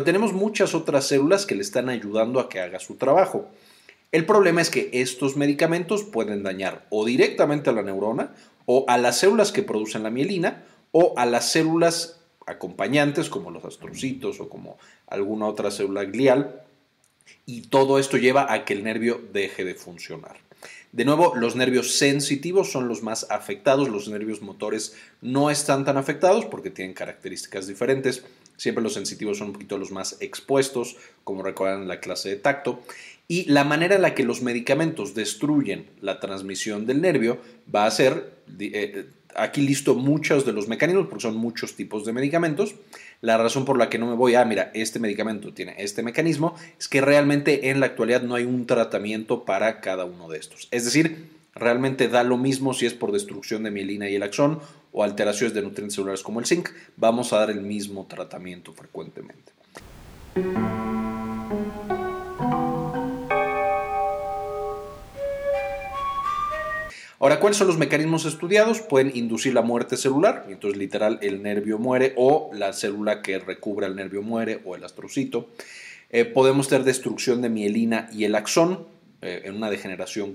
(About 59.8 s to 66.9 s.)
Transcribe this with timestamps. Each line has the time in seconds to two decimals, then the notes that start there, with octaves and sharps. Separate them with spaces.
60.36 F#3
60.56 A2
61.50 G#3
61.90 F#4
62.39 D3 D#3 G#3 B3 B4 F#5
62.52 E4 B4 G5 C6 D6
62.74 D#3
62.94 C4 B4 A#5
63.30 G#4 D5 G5 C#6 D#6
65.15 C#5
65.52 G5
65.92 C#6
66.23 D6
66.50 D#5